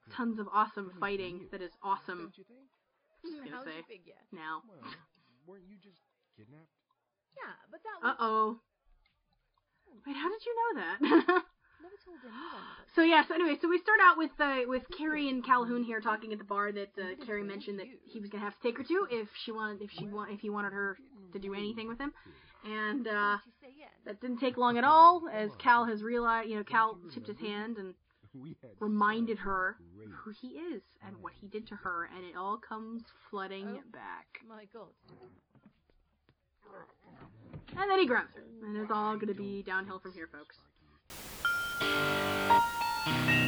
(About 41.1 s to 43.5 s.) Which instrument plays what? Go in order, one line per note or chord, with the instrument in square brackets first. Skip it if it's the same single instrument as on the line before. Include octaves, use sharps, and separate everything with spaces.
[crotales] F6
[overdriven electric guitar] D3 G3
[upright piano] A#5
[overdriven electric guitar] A5
B2 D#3
[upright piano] A#6 [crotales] E7 F7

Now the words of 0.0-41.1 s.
tons of awesome fighting that is awesome. Just gonna say now. weren't you just kidnapped? Yeah, but that Uh oh. Wait, how did you know that? never told anyone. So yeah, so anyway, so we start out with uh, with Carrie and Calhoun here talking at the bar that uh, Carrie mentioned that he was gonna have to take her to if she wanted if she want if he wanted her to do anything with him, and uh, She say yes. that didn't take long at all as Cal has realized you know Cal tipped his hand and reminded her who he is and what he did to her, and it all comes flooding Oh. back, My God. and then he grabs her, and it's all gonna be downhill from here, folks.